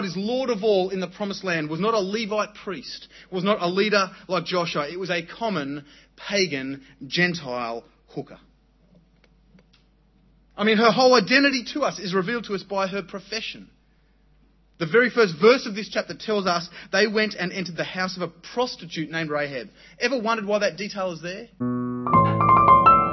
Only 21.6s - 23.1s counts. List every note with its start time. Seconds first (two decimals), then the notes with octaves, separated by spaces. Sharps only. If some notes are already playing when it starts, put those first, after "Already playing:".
Already playing: B2
22.07 D6
22.12 A2 E3 C6
22.41 D6
22.49 C6
22.57 D6
22.68 C6
22.86 E6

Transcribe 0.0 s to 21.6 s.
is Lord of all in the promised land was not a Levite priest, was not a leader like Joshua, it was a common pagan Gentile hooker. I mean, her whole identity to us is revealed to us by her profession. The very first verse of this chapter tells us they went and entered the house of a prostitute named Rahab. Ever wondered why that detail is there?